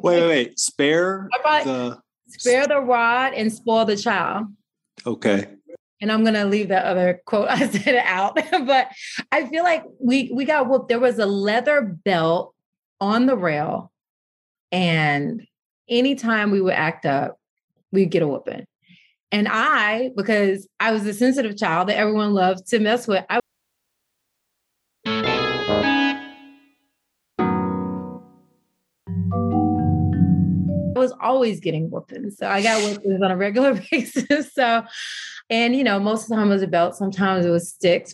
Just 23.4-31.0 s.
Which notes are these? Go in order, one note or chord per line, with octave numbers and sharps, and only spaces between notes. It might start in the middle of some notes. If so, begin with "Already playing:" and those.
A3 A4 C#5
C2 B2 F5 A5
G#4
D#2 G#2 G3 G#3
B3 C#4 D#4 G#5
F#2 A2 D#3 F#3 B3
G2 F3 F#3
A#3 G4 B4 F5 D6
A3 D#4 F#5 G5
F#2 A2 C#3 E3
D#3 F3 F#3 C#4
D5